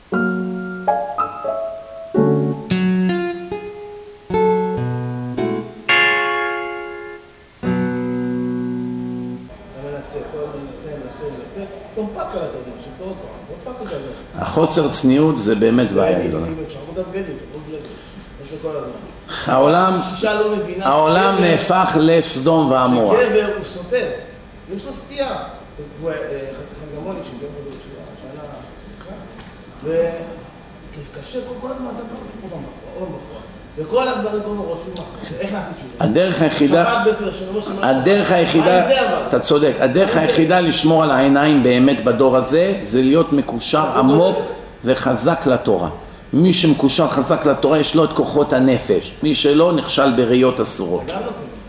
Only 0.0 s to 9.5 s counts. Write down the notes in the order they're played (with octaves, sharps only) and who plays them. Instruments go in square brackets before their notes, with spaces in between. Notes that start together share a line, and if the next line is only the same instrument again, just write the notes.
[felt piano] F#3 A#3 F6
D5 F5 G#5
D#6 E6
C#5 E5
D3 A3 C#4 F#4
[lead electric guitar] F#3
F4
[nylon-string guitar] G#4
F#3 A4
B2
G#3 A3 E4 F#4
[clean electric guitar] F4 G#4 C#5
[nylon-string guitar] B2 F#3 B3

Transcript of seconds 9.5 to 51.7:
אתה מנסה, כל הזמן מנסה, מנסה, מנסה, החוסר צניעות זה באמת בעיה גדולה. העולם, העולם נהפך לסדום ועמורה. גבר הוא סותר, יש לו סטייה. גמוני שגבר שנה, וקשה כל הזמן אתה לא במחור, וכל הדברים קוראים לו רושמים איך נעשה תשובה? הדרך היחידה, הדרך היחידה, אתה צודק, הדרך היחידה לשמור על העיניים באמת בדור הזה זה להיות מקושר עמוק וחזק לתורה. מי שמקושר חזק לתורה יש לו את כוחות הנפש, מי שלא נכשל בראיות אסורות.